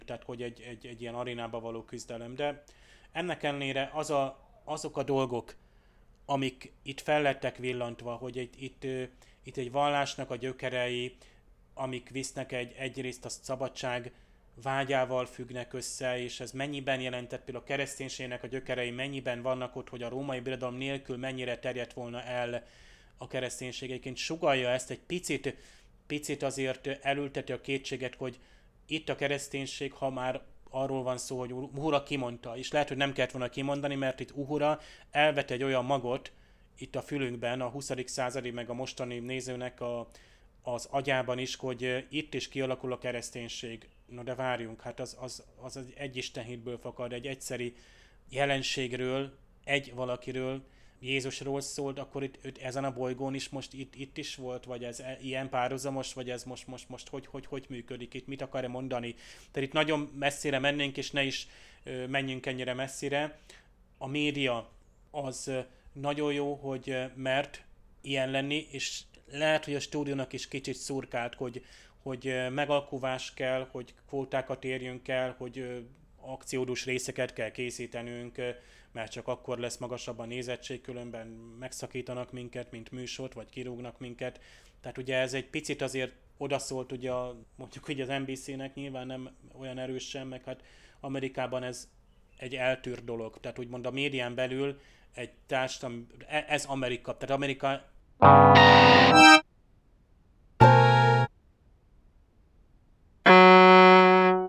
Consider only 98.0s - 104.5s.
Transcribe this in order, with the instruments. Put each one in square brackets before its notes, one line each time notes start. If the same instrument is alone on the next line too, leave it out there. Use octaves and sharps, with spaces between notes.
[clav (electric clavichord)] G2 C#3 [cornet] B3
[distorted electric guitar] F2 A#5
[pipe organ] D#4 G5 E6
[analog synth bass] B2 [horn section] A3 A#4 G#5 [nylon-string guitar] C5 A5
[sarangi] F#3